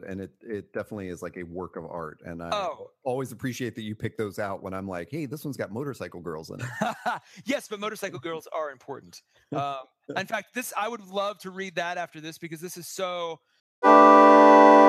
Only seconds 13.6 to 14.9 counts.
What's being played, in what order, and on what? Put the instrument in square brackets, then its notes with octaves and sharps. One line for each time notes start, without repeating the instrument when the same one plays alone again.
[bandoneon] A3 D4 G4 B4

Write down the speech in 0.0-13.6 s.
and it it definitely is like a work of art. And I oh. always appreciate that you pick those out when I'm like, hey, this one's got motorcycle girls in it. yes, but motorcycle girls are important. Um, in fact, this I would love to read that after this because this is so